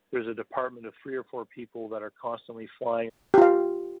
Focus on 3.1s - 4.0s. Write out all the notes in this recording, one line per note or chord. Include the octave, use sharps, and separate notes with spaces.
F4 G4 F5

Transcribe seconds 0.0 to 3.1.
there's a department of three or four people that are constantly flying